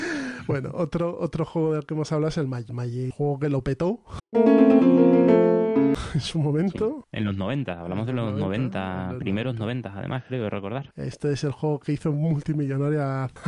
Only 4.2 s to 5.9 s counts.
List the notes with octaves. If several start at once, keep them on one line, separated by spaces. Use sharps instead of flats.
A3 A#3
C#4
C4
C4
F3 C4
A#3
A#3
A3
C#3